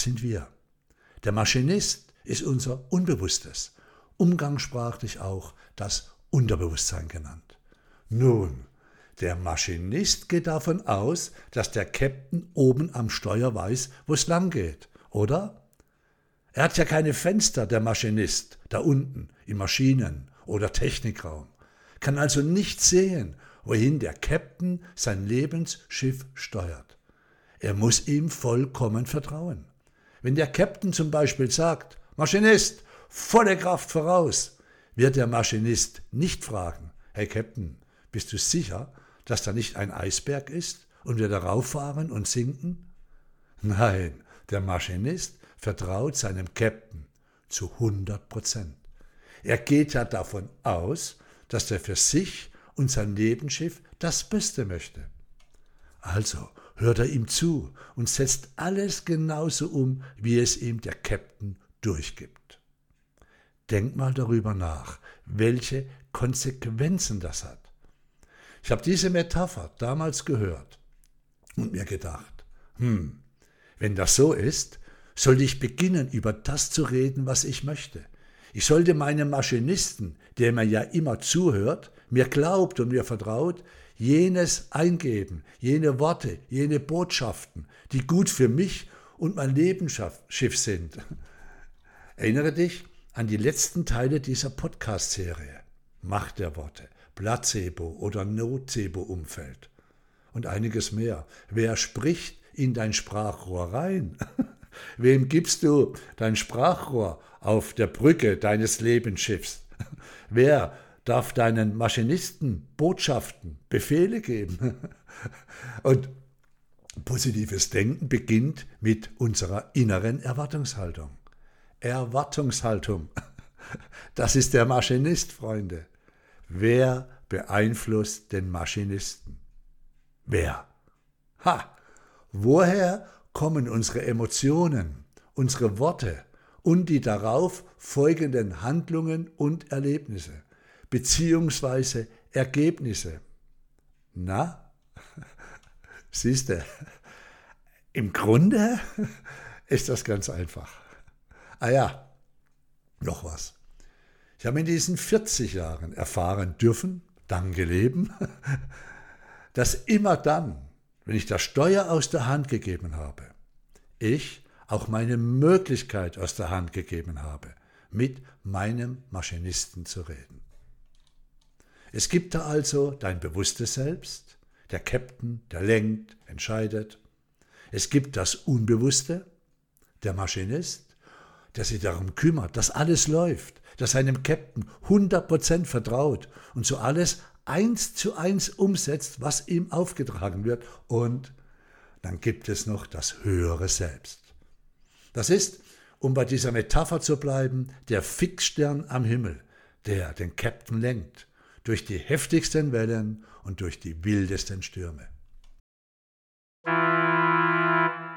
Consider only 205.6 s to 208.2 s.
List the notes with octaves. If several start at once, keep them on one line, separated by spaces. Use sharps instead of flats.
E3 E4 F4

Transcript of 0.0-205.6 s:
sind wir. Der Maschinist ist unser Unbewusstes, umgangssprachlich auch das Unterbewusstsein genannt. Nun, der Maschinist geht davon aus, dass der Captain oben am Steuer weiß, wo es lang geht, oder? Er hat ja keine Fenster, der Maschinist, da unten im Maschinen- oder Technikraum, kann also nicht sehen, wohin der Captain sein Lebensschiff steuert. Er muss ihm vollkommen vertrauen. Wenn der Captain zum Beispiel sagt, Maschinist, volle Kraft voraus, wird der Maschinist nicht fragen, hey Captain, bist du sicher, dass da nicht ein Eisberg ist und wir darauf fahren und sinken? Nein, der Maschinist vertraut seinem Captain zu 100 Prozent. Er geht ja davon aus, dass er für sich und sein Lebensschiff das Beste möchte. Also hört er ihm zu und setzt alles genauso um, wie es ihm der Captain durchgibt. Denk mal darüber nach, welche Konsequenzen das hat. Ich habe diese Metapher damals gehört und mir gedacht, hm, wenn das so ist, sollte ich beginnen, über das zu reden, was ich möchte. Ich sollte meinem Maschinisten, der mir ja immer zuhört, mir glaubt und mir vertraut, jenes eingeben, jene Worte, jene Botschaften, die gut für mich und mein Lebensschiff sind. Erinnere dich an die letzten Teile dieser Podcast-Serie. Macht der Worte, Placebo oder Nocebo-Umfeld und einiges mehr. Wer spricht in dein Sprachrohr rein? Wem gibst du dein Sprachrohr auf der Brücke deines Lebensschiffs? Wer darf deinen Maschinisten Botschaften, Befehle geben? Und positives Denken beginnt mit unserer inneren Erwartungshaltung. Erwartungshaltung. Das ist der Maschinist, Freunde. Wer beeinflusst den Maschinisten? Wer? Ha! Woher kommen unsere Emotionen, unsere Worte und die darauf folgenden Handlungen und Erlebnisse, beziehungsweise Ergebnisse? Na? Siehste, im Grunde ist das ganz einfach. Ah ja, noch was. Ich habe in diesen 40 Jahren erfahren dürfen, dann geleben, dass immer dann, wenn ich das Steuer aus der Hand gegeben habe, ich auch meine Möglichkeit aus der Hand gegeben habe, mit meinem Maschinisten zu reden. Es gibt da also dein bewusstes Selbst, der Captain, der lenkt, entscheidet. Es gibt das Unbewusste, der Maschinist, der sich darum kümmert, dass alles läuft, dass seinem Captain 100% vertraut und so alles eins zu eins umsetzt, was ihm aufgetragen wird. Und dann gibt es noch das höhere Selbst. Das ist, um bei dieser Metapher zu bleiben, der Fixstern am Himmel, der den Captain lenkt, durch die heftigsten Wellen und durch die wildesten Stürme.